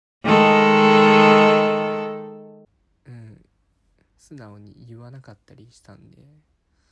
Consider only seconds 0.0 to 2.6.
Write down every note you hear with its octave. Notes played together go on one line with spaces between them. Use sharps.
D#3 G#3 A4